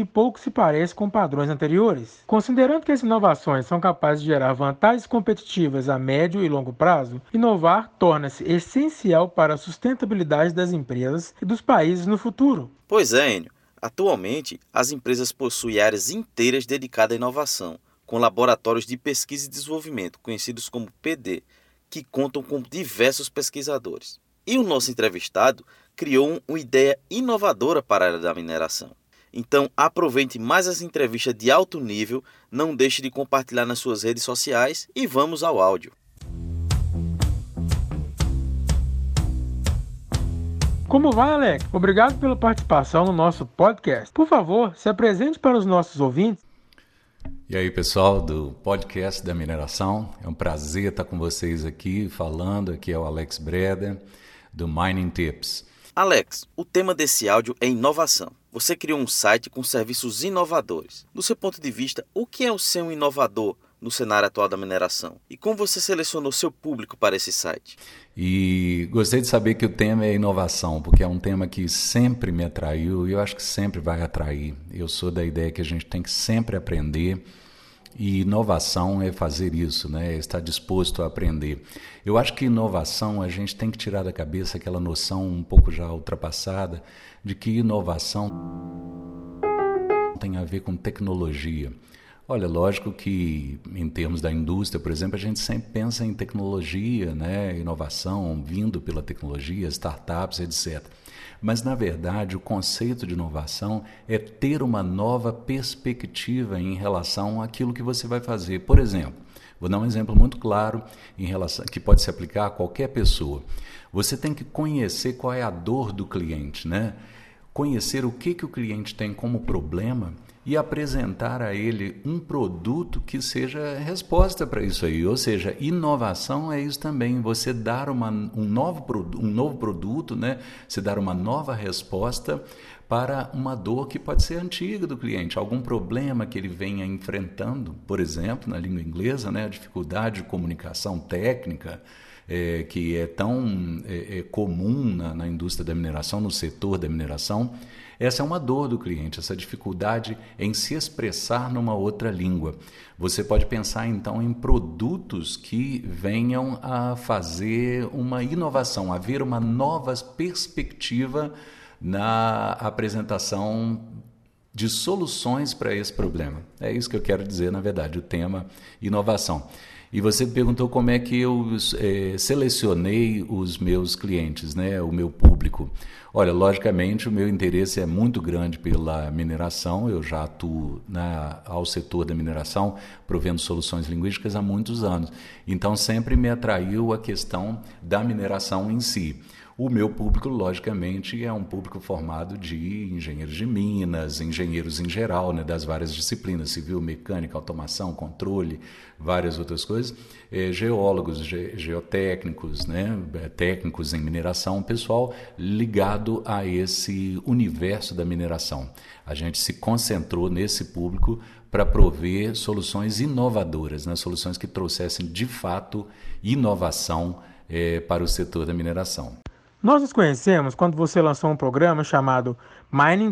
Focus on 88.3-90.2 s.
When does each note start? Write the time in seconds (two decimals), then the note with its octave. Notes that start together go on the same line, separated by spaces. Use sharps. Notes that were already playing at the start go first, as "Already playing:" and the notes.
Already playing: F2 E3
89.43 G#4
89.58 G4
89.74 F#4
89.90 G#4